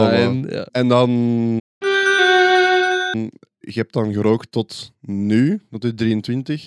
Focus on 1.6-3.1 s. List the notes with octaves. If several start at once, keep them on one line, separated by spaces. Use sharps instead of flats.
G4 F#6
G6
F#6
F#4 G6
F#6
F#6
G6